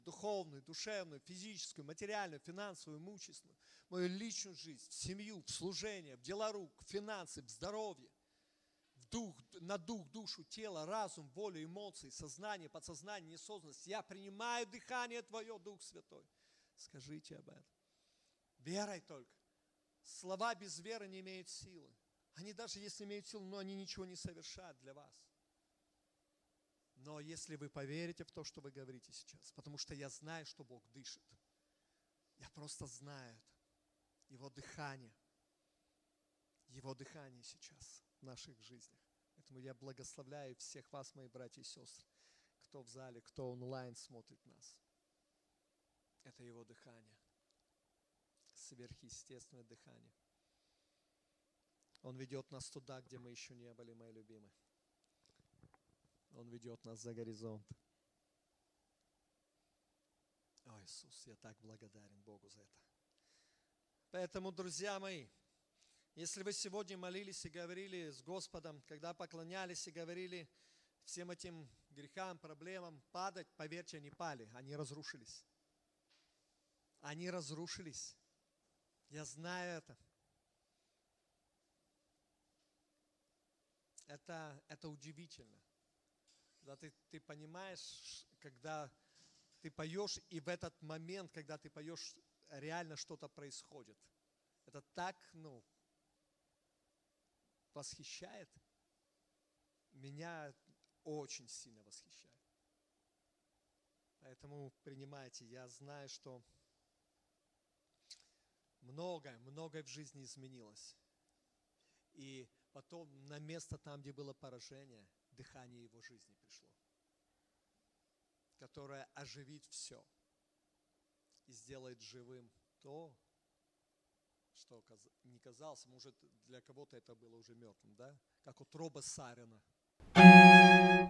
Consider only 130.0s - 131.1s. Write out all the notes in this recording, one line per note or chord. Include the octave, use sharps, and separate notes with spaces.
F3 F#3 G#5